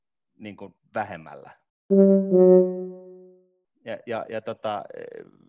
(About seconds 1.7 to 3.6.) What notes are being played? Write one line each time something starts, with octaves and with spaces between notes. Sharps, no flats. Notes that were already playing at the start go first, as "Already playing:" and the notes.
G3
F#3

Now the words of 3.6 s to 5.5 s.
Ja, ja, ja tota,